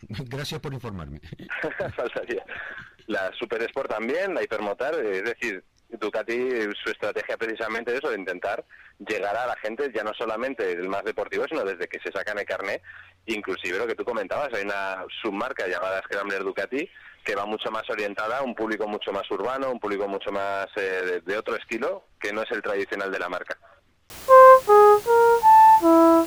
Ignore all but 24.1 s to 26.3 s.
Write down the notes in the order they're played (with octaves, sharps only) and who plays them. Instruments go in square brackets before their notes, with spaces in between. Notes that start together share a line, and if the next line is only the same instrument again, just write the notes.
[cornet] C5
G#4
A#4
A5
E4